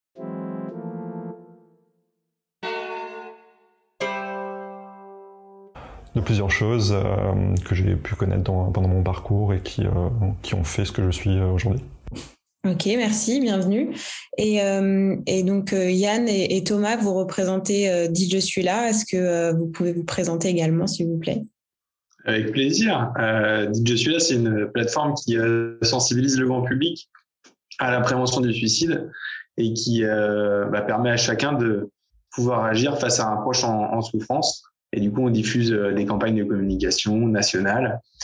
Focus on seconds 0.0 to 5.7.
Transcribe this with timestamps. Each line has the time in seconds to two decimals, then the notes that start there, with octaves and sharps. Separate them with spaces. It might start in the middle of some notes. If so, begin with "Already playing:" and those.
0.18 E3 F#3 G#3 C4 E4
0.71 E3 F3 A3 A#3
2.63 G#3 A3 F#4
4.00 G3 G4 C5 E5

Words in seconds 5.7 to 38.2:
de plusieurs choses euh, que j'ai pu connaître dans, pendant mon parcours et qui, qui ont fait ce que je suis aujourd'hui. Ok, merci, bienvenue. Et, et donc Yann et, et, Thomas, vous représentez Dit Je suis là. Est-ce que vous pouvez vous présenter également, s'il vous plaît? Avec plaisir. Euh, Dites Je suis là, c'est une plateforme qui euh, sensibilise le grand public à la prévention du suicide et qui euh, bah, permet à chacun de pouvoir agir face à un proche en, en souffrance. Et du coup, on diffuse euh, des campagnes de communication nationales